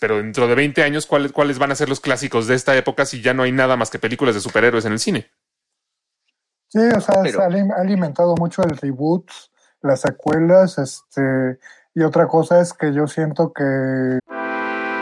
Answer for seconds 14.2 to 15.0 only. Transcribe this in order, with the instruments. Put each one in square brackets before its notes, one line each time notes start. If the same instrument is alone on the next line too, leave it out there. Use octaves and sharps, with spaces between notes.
[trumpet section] A3 C4 E4 G4 B4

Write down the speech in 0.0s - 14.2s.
Pero dentro de 20 años, ¿cuáles, ¿cuáles van a ser los clásicos de esta época si ya no hay nada más que películas de superhéroes en el cine? Sí, o sea, Pero- se ha alim- ha alimentado mucho el reboot, las secuelas, este, y otra cosa es que yo siento que